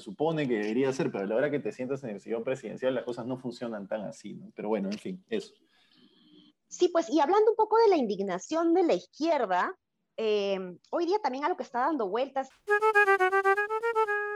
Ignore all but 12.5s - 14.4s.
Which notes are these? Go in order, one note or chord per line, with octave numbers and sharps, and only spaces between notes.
G#4
A4
G#4
G4
F#4
G4
G4
G#4
A4
A#4
A4
G#4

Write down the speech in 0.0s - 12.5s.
supone que debería ser, pero a la hora que te sientas en el sillón presidencial las cosas no funcionan tan así. Pero bueno, en fin, eso. Sí, pues, y hablando un poco de la indignación de la izquierda, eh, hoy día también algo que está dando vueltas